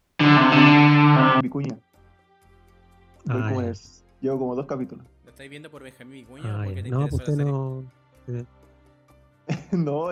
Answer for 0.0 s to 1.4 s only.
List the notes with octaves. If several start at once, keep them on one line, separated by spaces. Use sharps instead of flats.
D3
C3
D3
C3